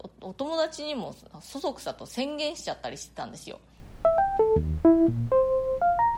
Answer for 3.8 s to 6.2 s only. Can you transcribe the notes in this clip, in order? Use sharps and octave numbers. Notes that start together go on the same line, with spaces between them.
E5
G5
A4
D#2
E4
A#2
C5
F5
A#5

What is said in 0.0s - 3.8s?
お友達にもそそくさと宣言しちゃったりしてたんですよ。